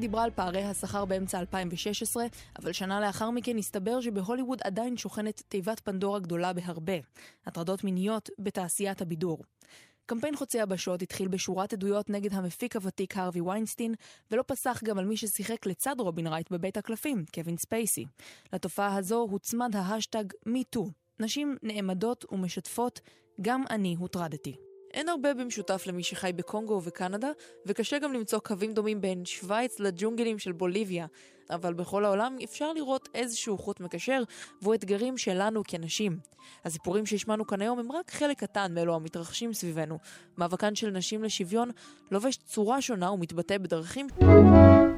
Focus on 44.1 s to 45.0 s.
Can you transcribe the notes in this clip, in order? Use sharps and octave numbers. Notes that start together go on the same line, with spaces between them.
F#2 F#4
E4 G#4
G#3 F#4
C#4 E4
F#2